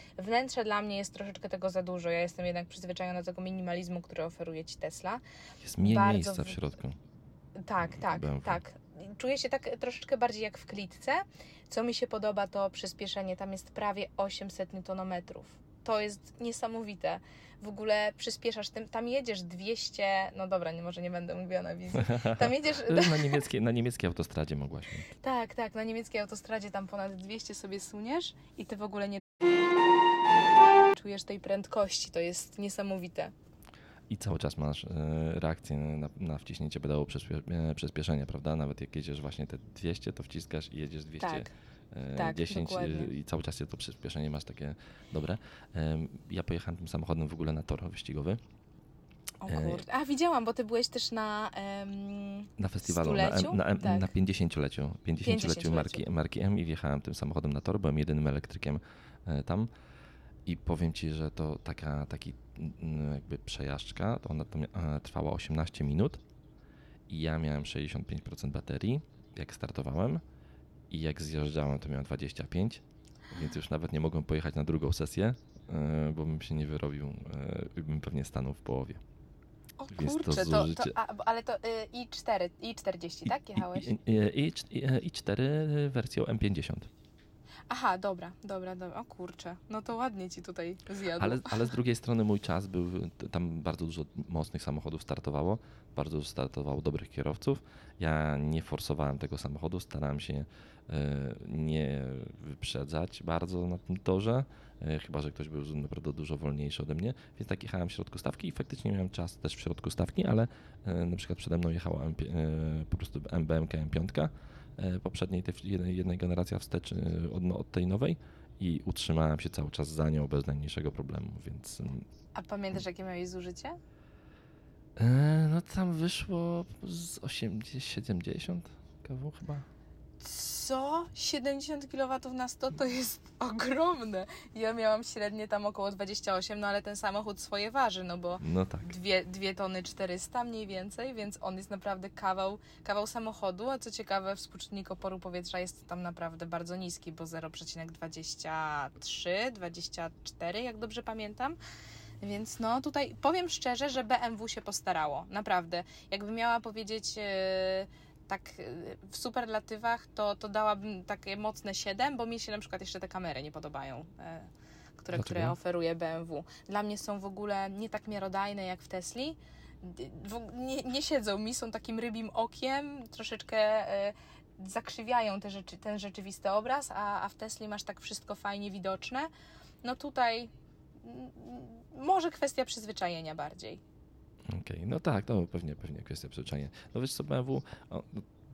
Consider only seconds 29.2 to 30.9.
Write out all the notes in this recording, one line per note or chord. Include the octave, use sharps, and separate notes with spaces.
F4
A#5
A5
G4